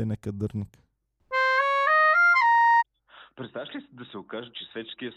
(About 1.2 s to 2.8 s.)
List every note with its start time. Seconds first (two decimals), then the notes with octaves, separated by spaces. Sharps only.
1.32 C5
1.60 C#5
1.87 D#5
2.14 F5
2.35 C6
2.41 A#5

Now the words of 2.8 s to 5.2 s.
Представяш ли си да се окаже, че светския е